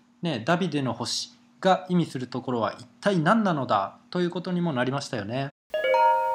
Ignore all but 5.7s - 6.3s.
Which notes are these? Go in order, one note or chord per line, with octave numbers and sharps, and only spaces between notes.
D#5
C5
A#5